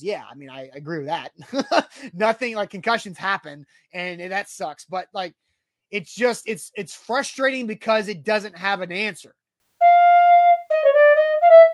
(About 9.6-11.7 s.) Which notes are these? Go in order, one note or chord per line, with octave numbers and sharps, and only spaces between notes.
F5
D#5
C#5
D5
D#5
F5
E5